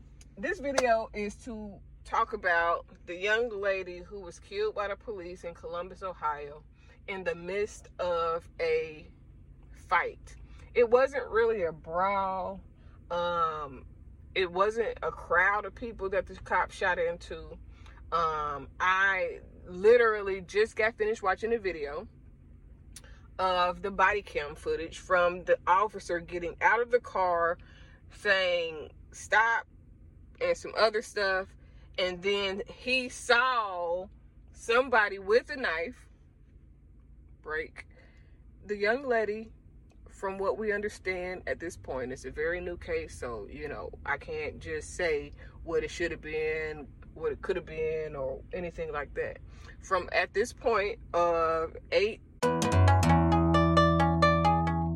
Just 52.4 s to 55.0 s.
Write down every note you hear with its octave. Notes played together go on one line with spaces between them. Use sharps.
E2 B4
G#2 B4
F#2
C#4
E2
C#4
G#4
D5
D5
C#4
D5
G#4
C#4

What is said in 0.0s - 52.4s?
this video is to talk about the young lady who was killed by the police in Columbus, Ohio, in the midst of a fight. It wasn't really a brawl. Um, it wasn't a crowd of people that the cop shot into. Um, I literally just got finished watching the video of the body cam footage from the officer getting out of the car saying stop and some other stuff and then he saw somebody with a knife break the young lady from what we understand at this point, it's a very new case, so you know, I can't just say what it should have been, what it could have been, or anything like that. From at this point of 8